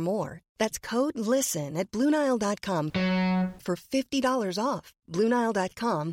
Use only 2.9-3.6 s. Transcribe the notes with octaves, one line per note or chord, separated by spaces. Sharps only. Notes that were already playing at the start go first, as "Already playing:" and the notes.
F#3